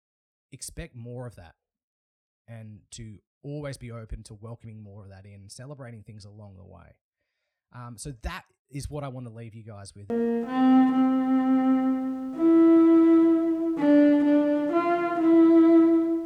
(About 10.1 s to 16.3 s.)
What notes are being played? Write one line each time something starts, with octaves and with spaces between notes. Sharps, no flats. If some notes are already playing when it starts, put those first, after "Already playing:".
Already playing: A#3
C4
C4
E4
D4
D4
F4
E4